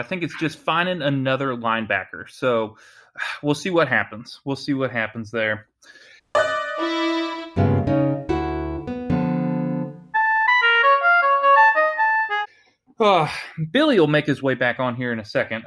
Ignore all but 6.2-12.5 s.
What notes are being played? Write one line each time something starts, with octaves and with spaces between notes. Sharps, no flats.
D5 D#5 F#6
E4
G2 A#2 C#3 G#3 B3
C#3 C#4 D#4
D2 E4 F#4 F#5
B3
D3 F3 B3
A5
B5
A#4
C#5
F5
C#5
C#5
A5
D#5
A5
G#4